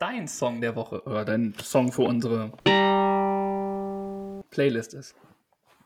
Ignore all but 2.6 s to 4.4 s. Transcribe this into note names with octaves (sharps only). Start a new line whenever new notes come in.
G3 A#5